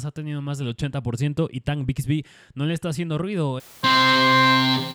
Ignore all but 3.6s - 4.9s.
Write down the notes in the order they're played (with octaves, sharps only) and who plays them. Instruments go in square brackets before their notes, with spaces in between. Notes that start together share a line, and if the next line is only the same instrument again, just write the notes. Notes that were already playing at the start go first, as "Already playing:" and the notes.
[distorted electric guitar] C3 C4 [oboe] C5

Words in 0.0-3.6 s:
ha tenido más del 80% y Tank Bixby no le está haciendo ruido.